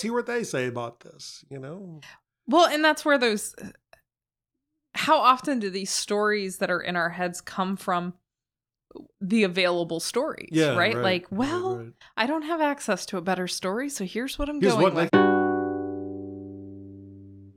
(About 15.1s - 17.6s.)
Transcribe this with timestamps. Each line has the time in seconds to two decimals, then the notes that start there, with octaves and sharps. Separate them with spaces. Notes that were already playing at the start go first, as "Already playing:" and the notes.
15.13 G2 F#4